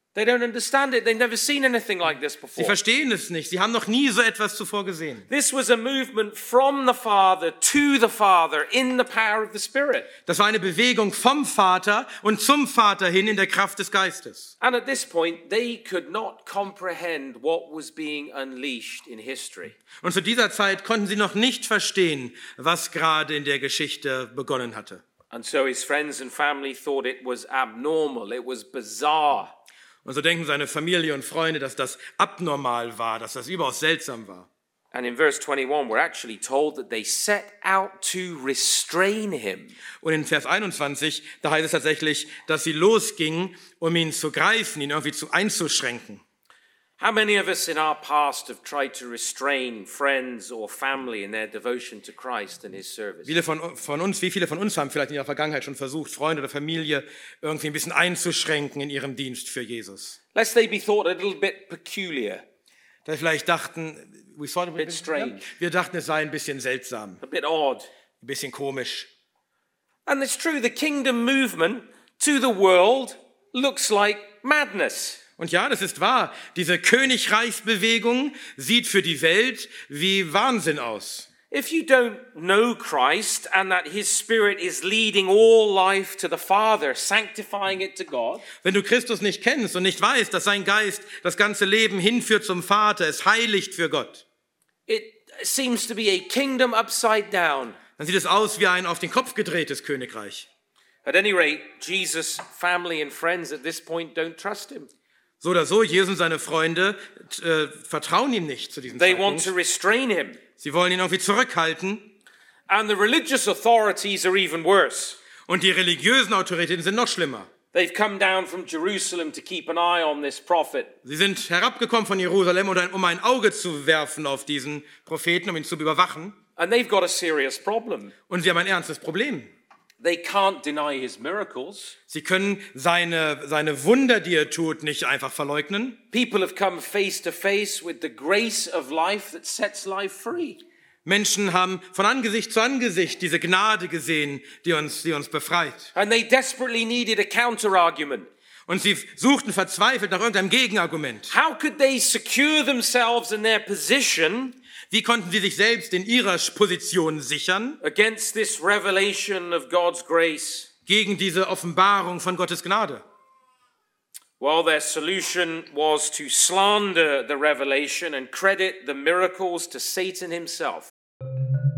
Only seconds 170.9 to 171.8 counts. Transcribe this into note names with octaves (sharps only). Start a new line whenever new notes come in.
C3
C#3
D3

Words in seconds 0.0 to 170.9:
They don't understand it. They've never seen anything like this Sie before. verstehen es nicht. Sie haben noch nie so etwas zuvor gesehen. This was a movement from the Father to the Father in the power of the Spirit. Das war eine Bewegung vom Vater und zum Vater hin in der Kraft des Geistes. And at this point, they could not comprehend what was being unleashed in history. Und zu dieser Zeit konnten sie noch nicht verstehen, was gerade in der Geschichte begonnen hatte. And so his friends and family thought it was abnormal, it was bizarre. Und so denken seine Familie und Freunde, dass das abnormal war, dass das überaus seltsam war. And in verse 21, we're actually told that they set out to restrain him. Und in Vers 21, da heißt es tatsächlich, dass sie losgingen, um ihn zu greifen, ihn irgendwie zu einzuschränken. How many of us in our past have tried to restrain friends or family in their devotion to Christ and his service? Viele von, von uns, wie viele von uns haben vielleicht in ihrer Vergangenheit schon versucht, Freunde oder Familie irgendwie ein bisschen einzuschränken in ihrem Dienst für Jesus? Lest they be thought a little bit peculiar, Da vielleicht dachten, we thought was- Bit strange. wir dachten, es sei ein bisschen seltsam, a bit odd. ein bisschen komisch. And it's true, the kingdom movement to the world looks like madness. Und ja, das ist wahr. Diese Königreichsbewegung sieht für die Welt wie Wahnsinn aus. If you don't know Christ and that his spirit is leading all life to the Father, sanctifying it to God, Wenn du Christus nicht kennst und nicht weißt, dass sein Geist das ganze Leben hinführt zum Vater, es heiligt für Gott, it seems to be a kingdom upside down. dann sieht es aus wie ein auf den Kopf gedrehtes Königreich. At any rate, Jesus' family and friends at this point don't trust him. So oder so, Jesus und seine Freunde äh, vertrauen ihm nicht zu diesem They want to Zeitpunkt. restrain him. Sie wollen ihn irgendwie zurückhalten. And the religious authorities are even worse. Und die religiösen Autoritäten sind noch schlimmer. They've come down from Jerusalem to keep an eye on this prophet. Sie sind herabgekommen von Jerusalem, um ein- um ein Auge zu werfen auf diesen Propheten, um ihn zu überwachen. And they've got a serious problem. Und sie haben ein ernstes Problem. They can't deny his miracles. Sie können seine, seine Wunder, die er tut, nicht einfach verleugnen. People have come face to face with the grace of life that sets life free. Menschen haben von Angesicht zu Angesicht diese Gnade gesehen, die uns, die uns befreit. And they desperately needed a counter argument. Und sie suchten verzweifelt nach irgendeinem Gegenargument. How could they secure themselves in their position Wie konnten sie sich selbst in ihrer Position sichern against this revelation of God's grace? gegen diese Offenbarung von Gottes Gnade? Well, their solution was to slander the revelation and credit the miracles to Satan himself.